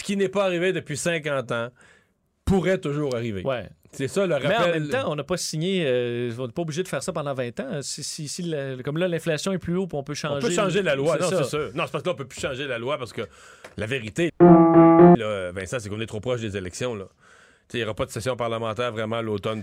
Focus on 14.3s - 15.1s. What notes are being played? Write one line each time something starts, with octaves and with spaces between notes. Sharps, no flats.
F3
E3
E3
F3